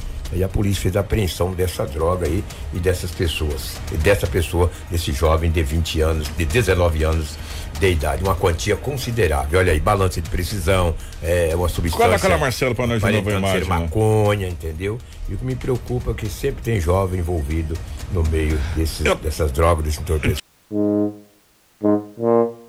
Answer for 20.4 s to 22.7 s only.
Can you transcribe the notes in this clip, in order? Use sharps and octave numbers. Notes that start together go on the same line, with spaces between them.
G#2
G#2
A#2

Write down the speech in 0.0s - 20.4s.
Aí a polícia fez a apreensão dessa droga aí e dessas pessoas. E dessa pessoa, desse jovem de 20 anos, de 19 anos de idade, uma quantia considerável. Olha aí, balança de precisão, é uma substância. Qual é aquela Marcelo para nós de novo imagem? Ser maconha, entendeu? E o que me preocupa é que sempre tem jovem envolvido no meio desses, eu, dessas drogas, desse entorpecente.